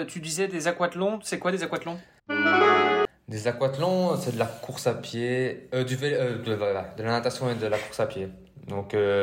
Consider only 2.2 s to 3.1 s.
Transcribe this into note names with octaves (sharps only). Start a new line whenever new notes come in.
G#2 D4
E4
F#4
F#3 A3 G#4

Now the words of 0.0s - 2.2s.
Tu disais des aquathlons, c'est quoi des aquathlons?